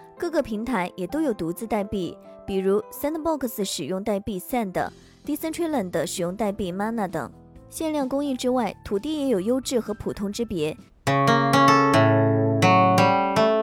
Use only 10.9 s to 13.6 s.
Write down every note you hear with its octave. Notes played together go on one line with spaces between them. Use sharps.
C#3
A#3
C#4
A4
A2
F#3
G3
A3